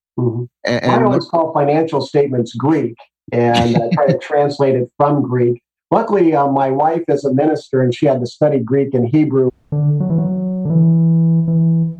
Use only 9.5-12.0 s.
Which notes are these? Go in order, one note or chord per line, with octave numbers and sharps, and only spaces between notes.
D3
F#3
E3
F#3
D3
E3
E3